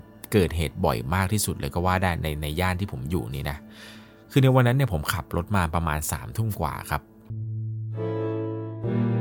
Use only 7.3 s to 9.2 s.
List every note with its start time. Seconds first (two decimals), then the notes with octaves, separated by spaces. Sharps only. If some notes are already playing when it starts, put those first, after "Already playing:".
Already playing: A2
7.94 F3 C#4 E4 A4
8.84 A#2 E3 G3 A#3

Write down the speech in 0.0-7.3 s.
เกิดเหตุบ่อยมากที่สุดเลยก็ว่าได้ในในย่านที่ผมอยู่นี่นะ คือในวันนั้นเนี่ยผมขับรถมาประมาณ3ามทุ่มกว่าครับ